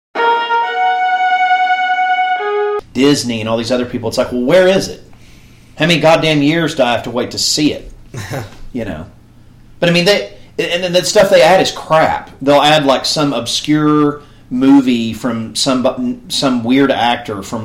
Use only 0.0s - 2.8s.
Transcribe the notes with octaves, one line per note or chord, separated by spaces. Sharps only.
A#4
F#5
G#4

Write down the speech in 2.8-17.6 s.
Disney and all these other people. It's like, well, where is it? How many goddamn years do I have to wait to see it? you know. But I mean, they and then the stuff they add is crap. They'll add like some obscure movie from some some weird actor from